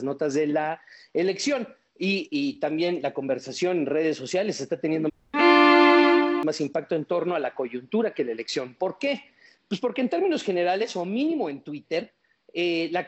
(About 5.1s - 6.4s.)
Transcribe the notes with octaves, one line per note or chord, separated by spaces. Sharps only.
D4 F4